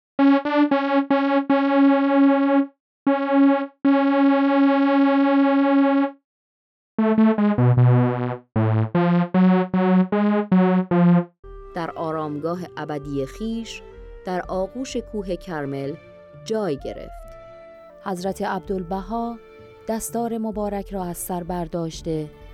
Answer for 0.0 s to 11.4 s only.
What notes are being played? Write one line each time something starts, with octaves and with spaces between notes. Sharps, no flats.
C#4
D4
C#4
C#4
C#4
C#4
C#4
A3
A3
G#3
B2
B2
A2
F3
F#3
F#3
G#3
F#3
F3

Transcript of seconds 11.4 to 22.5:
در آرامگاه ابدی خیش در آغوش کوه کرمل جای گرفت. حضرت عبدالبها دستار مبارک را از سر برداشته